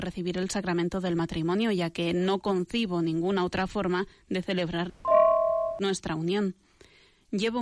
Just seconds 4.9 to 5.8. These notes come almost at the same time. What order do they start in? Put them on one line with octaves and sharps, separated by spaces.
C6 E5 D#5 C#6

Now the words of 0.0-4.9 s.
recibir el sacramento del matrimonio, ya que no concibo ninguna otra forma de celebrar